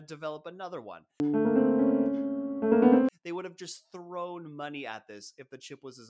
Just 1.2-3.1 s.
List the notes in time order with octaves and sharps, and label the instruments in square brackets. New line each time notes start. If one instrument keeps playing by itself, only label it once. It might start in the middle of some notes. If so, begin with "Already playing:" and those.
Already playing: [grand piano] D3
A3
A#3
C4
C#4
A3
A#3
B3
C4